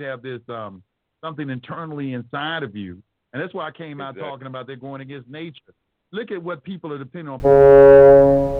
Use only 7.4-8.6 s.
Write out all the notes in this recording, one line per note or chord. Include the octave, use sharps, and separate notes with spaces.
C#3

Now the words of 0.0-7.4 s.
have this um, something internally inside of you, and that's why I came exactly. out talking about they're going against nature. Look at what people are depending on.